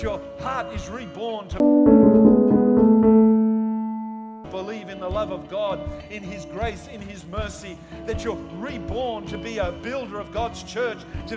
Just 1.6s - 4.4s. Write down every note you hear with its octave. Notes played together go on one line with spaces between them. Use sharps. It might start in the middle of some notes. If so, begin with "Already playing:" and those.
Already playing: B3 D4
A3 C#4
G#3
A3
G#3 B3
G#3 B3
A3
A3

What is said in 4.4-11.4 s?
believe in the love of God, in His grace, in His mercy, that you're reborn to be a builder of God's church, to